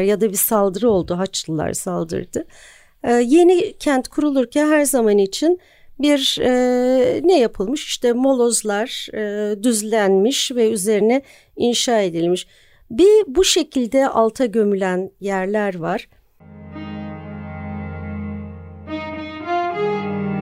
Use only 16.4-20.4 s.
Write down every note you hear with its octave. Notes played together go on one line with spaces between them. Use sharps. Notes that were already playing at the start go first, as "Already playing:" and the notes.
Already playing: F2 D#3 G#3
D#4
D#4
D#4
F4
G2 D#3 G3 G#4